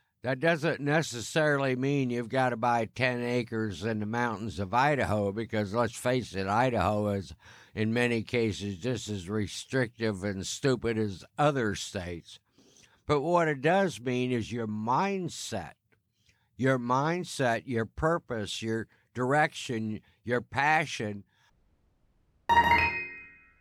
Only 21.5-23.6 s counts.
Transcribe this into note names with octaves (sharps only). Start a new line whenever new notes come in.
A#5
A#6
A#5
C7
D#7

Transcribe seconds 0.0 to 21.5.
that doesn't necessarily mean you've got to buy 10 acres in the mountains of Idaho because let's face it, Idaho is in many cases just as restrictive and stupid as other states. But what it does mean is your mindset, your mindset, your purpose, your direction, your passion